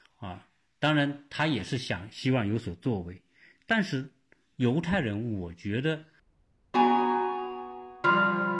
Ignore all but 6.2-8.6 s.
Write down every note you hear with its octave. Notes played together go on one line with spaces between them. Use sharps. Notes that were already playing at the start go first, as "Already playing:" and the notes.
B3 F#4 G#5 A#5
F3 G3 F4